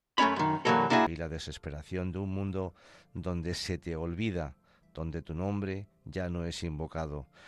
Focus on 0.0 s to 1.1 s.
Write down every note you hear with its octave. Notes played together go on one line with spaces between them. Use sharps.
F#2 A3 C#4 C#5 B5
F#2 D#3
C2 G2 E3 F#3 A#3 A4
A#3 D4 E4 F#4 G#4